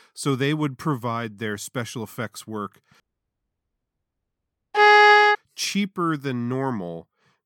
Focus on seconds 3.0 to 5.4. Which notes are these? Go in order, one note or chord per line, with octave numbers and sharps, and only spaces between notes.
G#4